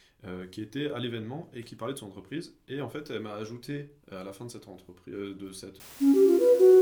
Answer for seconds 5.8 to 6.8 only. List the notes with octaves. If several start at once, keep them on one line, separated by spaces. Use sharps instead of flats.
C#4
G4
F4
B4
F#4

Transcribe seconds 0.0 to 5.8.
euh, qui était à l'événement et qui parlait de son entreprise. Et en fait, elle m'a ajouté à la fin de cette entreprise, euh, de, cette,